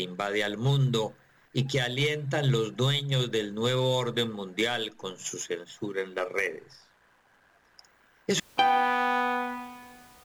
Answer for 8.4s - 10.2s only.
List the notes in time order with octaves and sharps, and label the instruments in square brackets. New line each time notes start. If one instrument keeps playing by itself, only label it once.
[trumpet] B3 [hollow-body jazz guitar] G5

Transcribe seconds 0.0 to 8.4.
invade al mundo y que alientan los dueños del nuevo orden mundial con su censura en las redes. Es